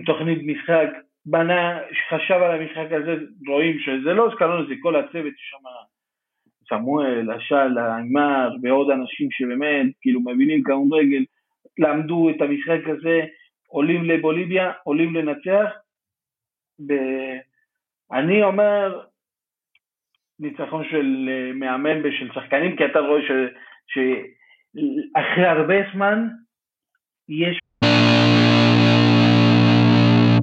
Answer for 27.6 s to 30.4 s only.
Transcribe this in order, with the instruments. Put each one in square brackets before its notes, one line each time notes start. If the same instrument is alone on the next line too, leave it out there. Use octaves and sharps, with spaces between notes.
[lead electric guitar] A#2 D4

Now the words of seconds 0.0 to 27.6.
תוכנית משחק, בנה, חשב על המשחק הזה, רואים שזה לא סקלוני, זה כל הצוות שם, סמואל, אשל, איימר ועוד אנשים שבאמת כאילו מבינים כדורגל, למדו את המשחק הזה, עולים לבוליביה, עולים לנצח. אני אומר ניצחון של אה, מאמן ושל שחקנים, כי אתה רואה ש, שאחרי הרבה זמן יש